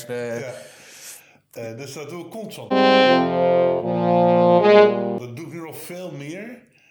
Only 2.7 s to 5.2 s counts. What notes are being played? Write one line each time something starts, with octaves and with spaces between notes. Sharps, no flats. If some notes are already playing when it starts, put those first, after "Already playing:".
Already playing: G#2 G3 C4
F2 C3 F3
A#2 F3
A#2 G3 G#3